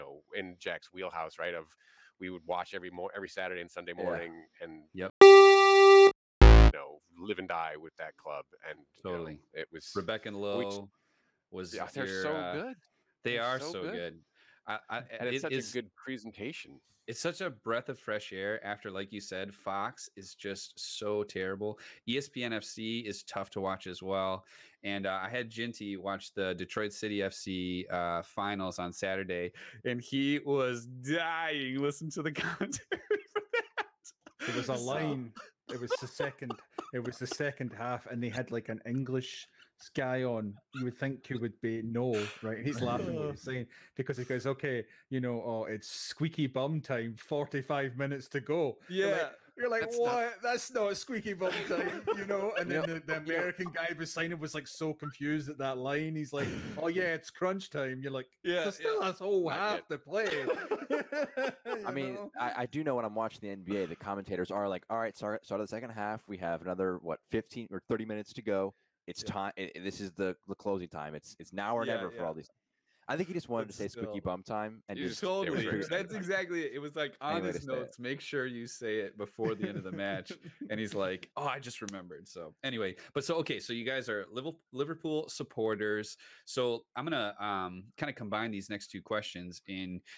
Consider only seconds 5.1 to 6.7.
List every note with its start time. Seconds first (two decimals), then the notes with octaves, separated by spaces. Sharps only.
5.21 G4
6.42 A1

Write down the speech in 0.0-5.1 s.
you know in Jack's wheelhouse right of we would watch every mo- every Saturday and Sunday Yeah. morning and Yep.